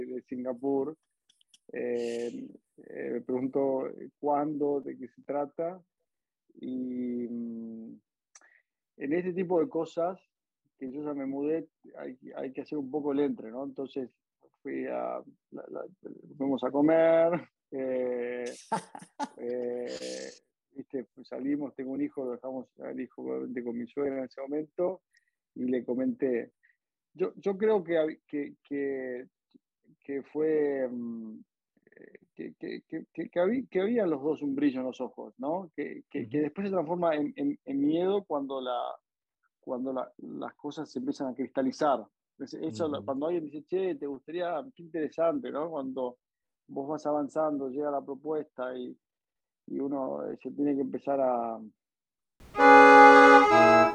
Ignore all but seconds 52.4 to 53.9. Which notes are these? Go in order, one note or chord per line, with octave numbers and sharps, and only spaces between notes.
C#4 G#4 B4 D5
A#2 E4 E6